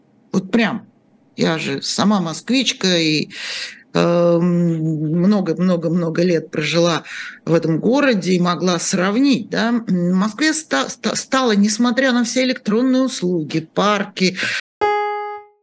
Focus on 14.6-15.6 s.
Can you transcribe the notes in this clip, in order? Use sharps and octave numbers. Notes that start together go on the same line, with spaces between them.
G#4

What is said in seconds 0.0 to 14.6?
Вот прям. Я же сама москвичка и много-много-много эм, лет прожила в этом городе и могла сравнить. Да? В Москве ста- ста- стало, несмотря на все электронные услуги, парки,